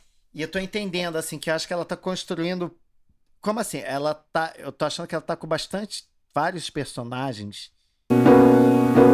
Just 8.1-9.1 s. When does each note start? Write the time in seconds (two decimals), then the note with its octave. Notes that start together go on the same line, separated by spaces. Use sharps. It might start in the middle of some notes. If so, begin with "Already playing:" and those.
Already playing: B2 A#3 C#4 F#4
8.25 B2 A#3 C#4 F#4 B4
8.95 B2 A#3 C#4 F#4 B4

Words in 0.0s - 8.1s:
E eu tô entendendo, assim, que eu acho que ela tá construindo. Como assim? Ela tá. Eu tô achando que ela tá com bastante. Vários personagens